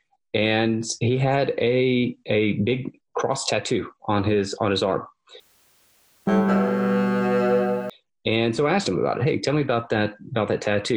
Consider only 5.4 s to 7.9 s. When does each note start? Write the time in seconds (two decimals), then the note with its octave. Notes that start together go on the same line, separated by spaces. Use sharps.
6.27 A2 G3
6.48 B2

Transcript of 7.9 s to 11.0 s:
And so I asked him about it. Hey, tell me about that about that tattoo.